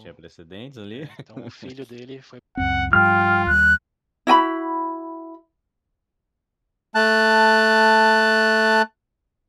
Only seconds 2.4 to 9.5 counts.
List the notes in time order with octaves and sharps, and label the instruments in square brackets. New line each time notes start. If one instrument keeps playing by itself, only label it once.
[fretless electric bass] C#2 F#2 C4 [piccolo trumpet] F#5
[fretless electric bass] G2 F3 G3 [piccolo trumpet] F4 [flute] G5 [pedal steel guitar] F6
[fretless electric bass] D#2 G3 [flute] F#6
[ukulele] E4 F#4 G#5 B5
[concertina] A3 A5 F#6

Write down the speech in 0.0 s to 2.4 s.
tinha precedentes ali. É, então o filho dele foi